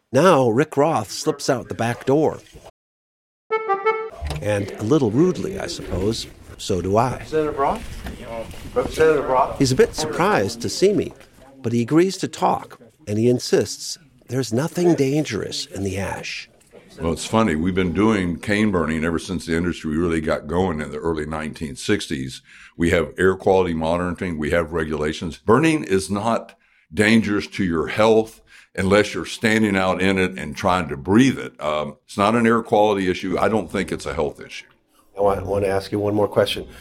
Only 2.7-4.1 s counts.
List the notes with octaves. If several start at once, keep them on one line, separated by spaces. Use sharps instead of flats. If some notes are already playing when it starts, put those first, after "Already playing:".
A4
G4
A4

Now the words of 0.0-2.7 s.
Now, Rick Roth slips out the back door.